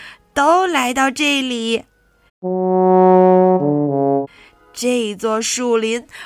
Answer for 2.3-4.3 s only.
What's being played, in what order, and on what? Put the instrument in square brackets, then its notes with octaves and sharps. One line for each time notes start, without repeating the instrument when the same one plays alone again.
[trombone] F#3
D3
C#3